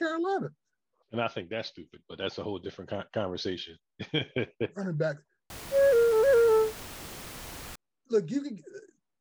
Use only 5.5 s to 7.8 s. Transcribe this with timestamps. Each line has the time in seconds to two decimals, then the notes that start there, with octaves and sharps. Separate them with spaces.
5.72 C#5
5.93 A#4
6.12 A4
6.23 C#5
6.33 A#4
6.49 A4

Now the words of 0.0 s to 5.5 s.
Carolina. And I think that's stupid, but that's a whole different conversation. running back.